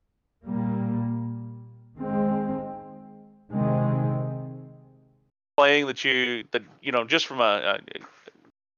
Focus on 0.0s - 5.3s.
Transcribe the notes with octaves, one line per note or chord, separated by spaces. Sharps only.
A#2 G3 A#3
D#3 G#3 C4
C3 D#3 G#3 C4